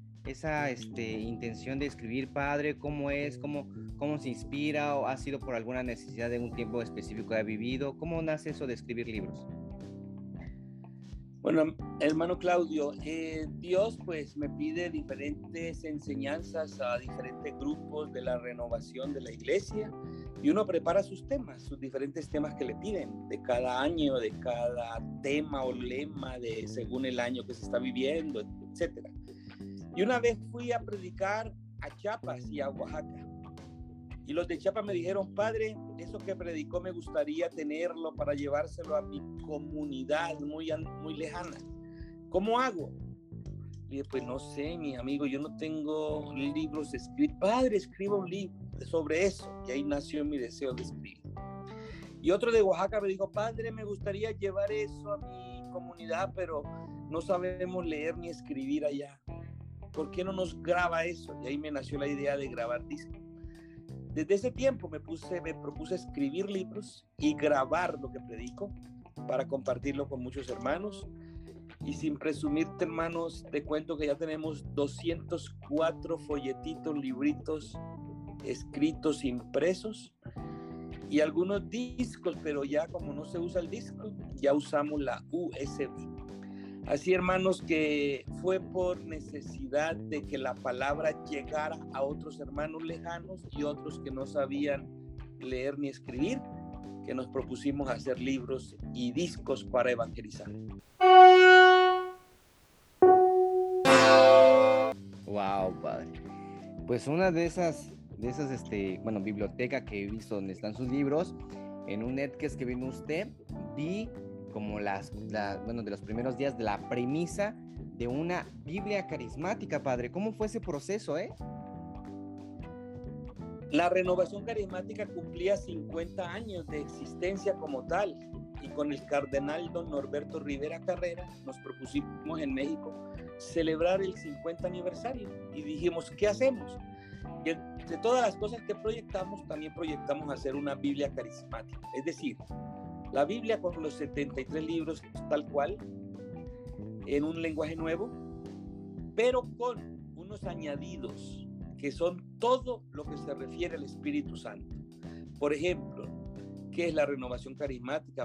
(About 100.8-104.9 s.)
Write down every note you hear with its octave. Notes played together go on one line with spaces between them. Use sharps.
F#4
F#4
A2 C4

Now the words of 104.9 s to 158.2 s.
Wow, padre. Pues una de esas, de esas, este, bueno, biblioteca que he visto donde están sus libros, en un net que vino usted, vi como las, bueno, de los primeros días de la premisa de una Biblia carismática, padre. ¿Cómo fue ese proceso, eh? La renovación carismática cumplía 50 años de existencia como tal y con el cardenal don Norberto Rivera Carrera nos propusimos en México celebrar el 50 aniversario y dijimos, ¿qué hacemos? Y entre todas las cosas que proyectamos, también proyectamos hacer una Biblia carismática, es decir, la Biblia con los 73 libros tal cual, en un lenguaje nuevo, pero con unos añadidos que son todo lo que se refiere al Espíritu Santo. Por ejemplo, ¿qué es la renovación carismática?